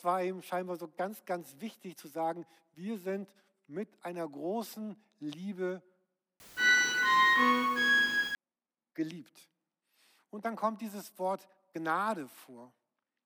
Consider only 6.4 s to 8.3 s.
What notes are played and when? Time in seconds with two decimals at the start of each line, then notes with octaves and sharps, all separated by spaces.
6.59 F#6 B6
7.05 C6 A#6
7.38 B3 C#6
7.77 G#6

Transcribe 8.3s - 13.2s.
geliebt. Und dann kommt dieses Wort Gnade vor.